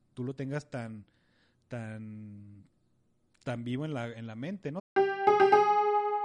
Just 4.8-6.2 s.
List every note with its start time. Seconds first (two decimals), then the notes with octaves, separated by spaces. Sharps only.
4.96 G4
5.27 G#4
5.40 G4
5.52 G#4